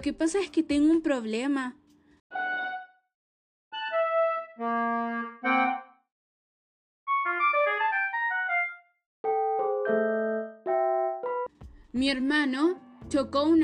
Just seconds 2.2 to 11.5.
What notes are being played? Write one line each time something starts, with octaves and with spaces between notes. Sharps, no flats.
F#5
A5 F#6
E5
A#3
A#3 C4 F#5 G5
C#6
F4
D6
D5
G#4
A5
G5
A#5
F#5
F5
A4 G5
G#4 C5
A3 A4 E5 G6
F#4 E5 G5
B4 B5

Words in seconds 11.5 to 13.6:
Mi hermano chocó un